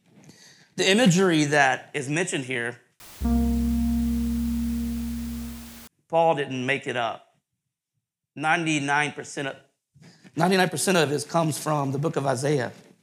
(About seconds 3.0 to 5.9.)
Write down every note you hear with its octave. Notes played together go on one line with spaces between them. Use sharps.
C2 A#3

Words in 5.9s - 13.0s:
Paul didn't make it up. 99% of, 99% of it comes from the book of Isaiah.